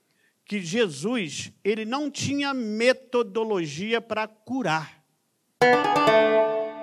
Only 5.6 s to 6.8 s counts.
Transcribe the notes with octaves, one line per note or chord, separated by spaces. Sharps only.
B3
D4
G#4
D4
A3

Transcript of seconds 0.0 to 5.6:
que Jesus, ele não tinha metodologia para curar.